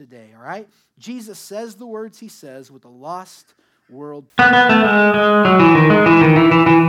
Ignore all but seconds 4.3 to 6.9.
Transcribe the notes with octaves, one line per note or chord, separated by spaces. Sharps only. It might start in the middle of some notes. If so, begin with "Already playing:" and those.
B3
B3
A3
G#3
G#3
F#3
E3
D#3
G#3
E3
D#3
E3
E3
E3